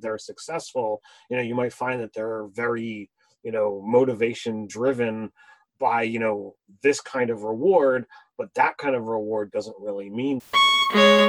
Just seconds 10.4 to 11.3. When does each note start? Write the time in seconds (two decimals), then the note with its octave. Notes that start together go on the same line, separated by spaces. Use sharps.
10.54 C#6
10.92 G#3 C#5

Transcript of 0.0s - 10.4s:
they're successful you know you might find that they're very you know motivation driven by you know this kind of reward but that kind of reward doesn't really mean